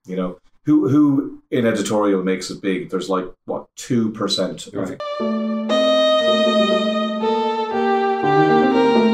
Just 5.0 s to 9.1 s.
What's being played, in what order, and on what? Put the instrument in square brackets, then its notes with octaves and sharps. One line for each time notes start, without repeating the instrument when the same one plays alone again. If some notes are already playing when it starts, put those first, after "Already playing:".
Already playing: [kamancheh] D5
[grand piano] A3
[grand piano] C4 [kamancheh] D#5
[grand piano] A#3
A3
A#3
A3
G3
A3
[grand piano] A#3 [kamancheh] A4
[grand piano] A#3 [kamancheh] G4
[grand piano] D3 [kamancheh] G4
[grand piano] D#3
A#3
C4
[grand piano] C4 [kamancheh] A#4
[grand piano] A#3
A3